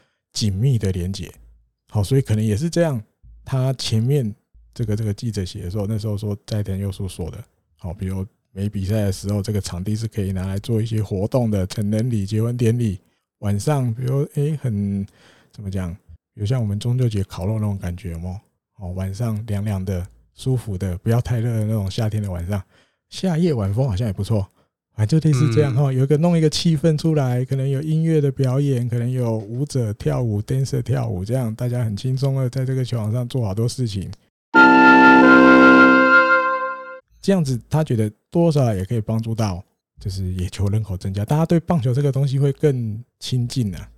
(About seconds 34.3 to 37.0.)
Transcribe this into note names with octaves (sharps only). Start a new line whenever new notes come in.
C2 A5 F6
C5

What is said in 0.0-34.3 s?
紧密的连接，好，所以可能也是这样。他前面这个这个记者写的时候，那时候说斋藤佑树说的，好，比如没比赛的时候，这个场地是可以拿来做一些活动的，成人礼、结婚典礼，晚上，比如诶很怎么讲，比如像我们中秋节烤肉那种感觉嘛，哦，晚上凉凉的、舒服的，不要太热的那种夏天的晚上，夏夜晚风好像也不错。啊，就类似这样哈，有一个弄一个气氛出来，可能有音乐的表演，可能有舞者跳舞，dancer 跳舞，这样大家很轻松的在这个球场上做好多事情，